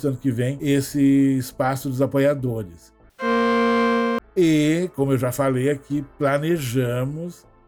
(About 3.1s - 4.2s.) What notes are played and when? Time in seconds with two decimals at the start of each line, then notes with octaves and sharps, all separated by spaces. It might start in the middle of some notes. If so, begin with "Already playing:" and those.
3.21 A#3 C5